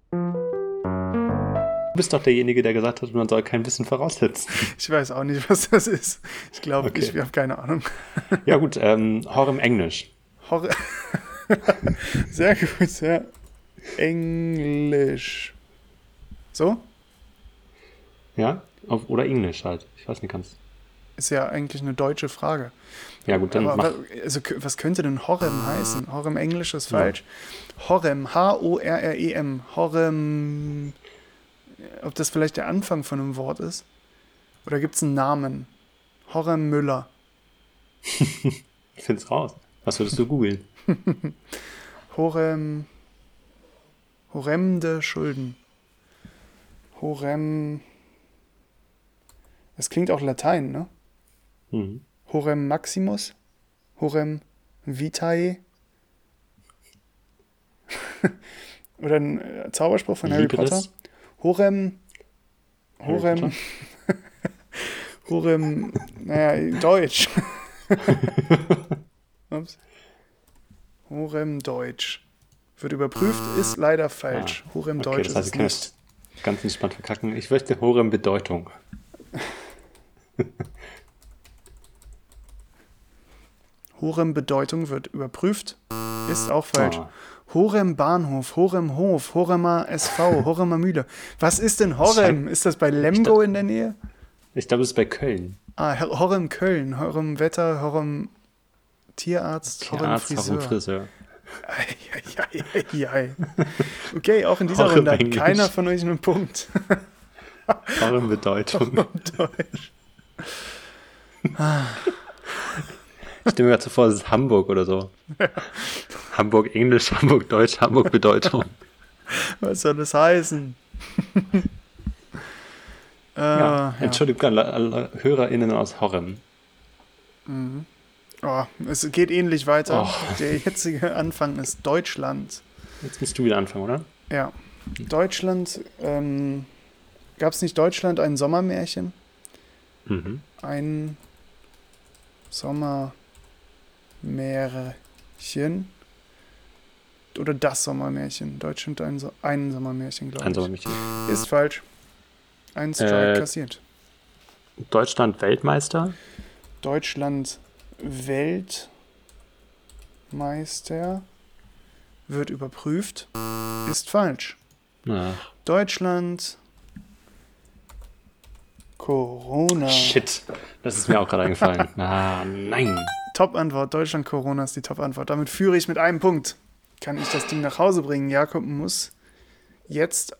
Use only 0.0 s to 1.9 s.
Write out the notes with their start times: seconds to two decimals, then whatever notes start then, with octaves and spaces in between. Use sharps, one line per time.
0.13 F3
0.34 B4
0.53 G4
0.84 F#2
1.14 A#3
1.29 G1
1.55 E5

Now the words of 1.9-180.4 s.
bist doch derjenige, der gesagt hat, man soll kein Wissen voraussetzen. Ich weiß auch nicht, was das ist. Ich glaube, Okay. ich habe keine Ahnung. Ja gut, ähm, Horem Englisch. Horror. Sehr gut, ja. Englisch. So? Ja? Auf, oder Englisch halt. Ich weiß nicht ganz. Ist ja eigentlich eine deutsche Frage. Ja gut, dann Aber mach. also, was könnte denn Horem heißen? Horem Englisch ist falsch. Horem, H-O-R-R-E-M. Horem. Ob das vielleicht der Anfang von einem Wort ist? Oder gibt es einen Namen? Horem Müller. Ich find's raus. Was würdest du googeln? Horem. Horremde Schulden. Horem. Das klingt auch Latein, ne? Hm. Horem Maximus. Horem Vitae. Oder ein äh, Zauberspruch von Harry? Potter. Horem. Horem. Horem. Naja, Deutsch. Ups. Horem Deutsch. Wird überprüft, ist leider falsch. Horem Ah, Okay, Deutsch das heißt, ist nicht. es ganz entspannt verkacken. Ich möchte Horem Bedeutung. Horem Bedeutung wird überprüft, ist auch falsch. Ah. Horem Bahnhof, Horem Hof, Horemer SV, Horemer Mühle. Was ist denn Horem? Ist das bei Lemgo in der Nähe? Ich glaube, es ist bei Köln. Ah, Horem Köln, Horem Wetter, Horem Tierarzt, Horem Tierarzt, Friseur. Horem Friseur. Eieieiei. Okay, auch in dieser Horem Runde hat keiner von euch einen Punkt. Horem Bedeutung. Deutsch. Ich stelle mir gerade so vor, es ist Hamburg oder so. Hamburg Englisch, Hamburg Deutsch, Hamburg Bedeutung. Was soll das heißen? äh, Ja. ja. Entschuldigung, alle HörerInnen aus Horem. Oh, es geht ähnlich weiter. Oh. Der jetzige Anfang ist Deutschland. Jetzt musst du wieder anfangen, oder? Ja. Deutschland, ähm, Gab es nicht Deutschland ein Sommermärchen? Mhm. Ein Sommermärchen. Oder das Sommermärchen. Deutschland ein, so ein Sommermärchen, glaube Ein ich. Sommermärchen. Ist falsch. Ein Strike Äh, kassiert. Deutschland Weltmeister. Deutschland Weltmeister wird überprüft. Ist falsch. Ach, Deutschland Corona. shit. Das ist mir auch gerade eingefallen. Ah, nein. Top-Antwort. Deutschland Corona ist die Top-Antwort. Damit führe ich mit einem Punkt. Kann ich das Ding nach Hause bringen? Jakob muss jetzt